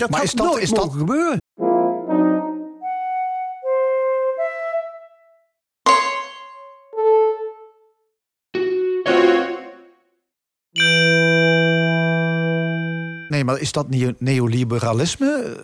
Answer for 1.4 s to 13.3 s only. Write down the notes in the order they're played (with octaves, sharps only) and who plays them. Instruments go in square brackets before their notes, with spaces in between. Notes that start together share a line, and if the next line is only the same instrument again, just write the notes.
[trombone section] F3 G#3 A#3 C4 E4 F4
F#3 C4 D4 D#4
[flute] F#5
C5
E5
[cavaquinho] C#5 C6
[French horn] A4
[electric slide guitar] F#4
[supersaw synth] C4 F#4 C#5 [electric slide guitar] F4 B4 D#5
[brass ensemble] E3 [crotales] G6 D7 F#7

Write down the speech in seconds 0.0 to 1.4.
Dat Maar had is dat, nooit is dat, mogen gebeuren.